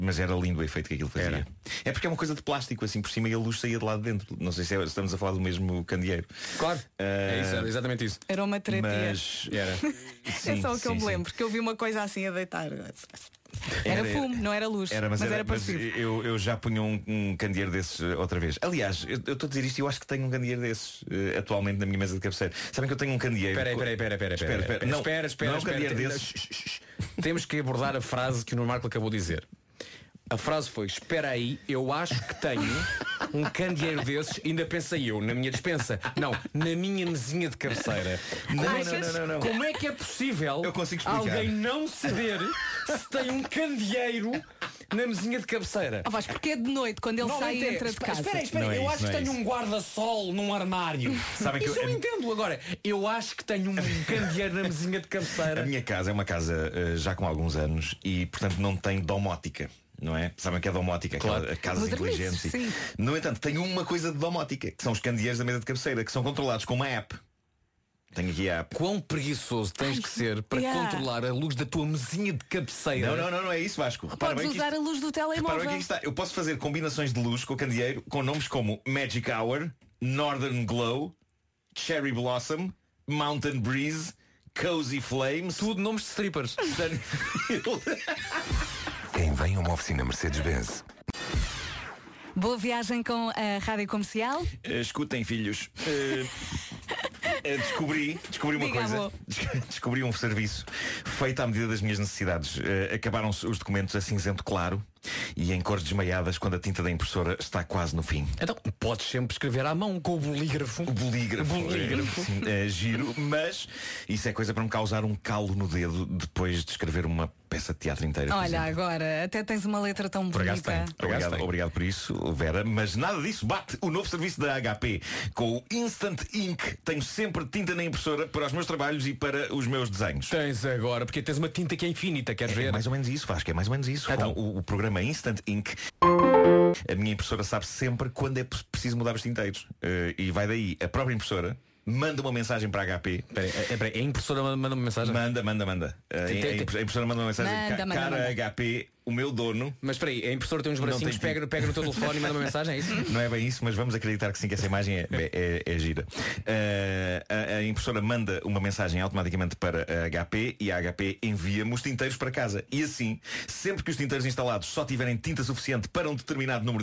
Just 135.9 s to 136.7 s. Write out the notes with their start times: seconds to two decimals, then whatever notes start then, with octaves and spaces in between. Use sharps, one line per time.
136.02 F3 C6
136.19 C4 C6
136.34 A4
136.44 F3